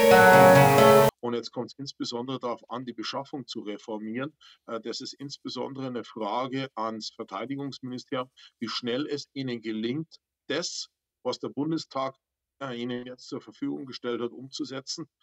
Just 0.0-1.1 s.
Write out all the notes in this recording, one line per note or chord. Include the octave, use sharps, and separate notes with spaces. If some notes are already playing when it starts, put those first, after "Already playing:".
Already playing: A3 A#4 C#5
F#3
C#3
C#3
A3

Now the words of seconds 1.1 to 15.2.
und jetzt kommt es insbesondere darauf an, die Beschaffung zu reformieren. Äh, das ist insbesondere eine Frage ans Verteidigungsministerium, wie schnell es ihnen gelingt, das, was der Bundestag Ihnen jetzt zur Verfügung gestellt hat, umzusetzen.